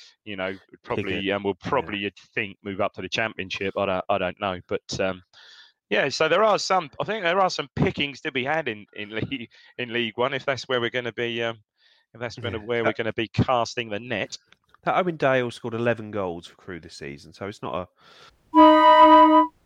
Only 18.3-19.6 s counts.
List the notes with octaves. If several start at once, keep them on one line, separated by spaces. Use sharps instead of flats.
D#4 B5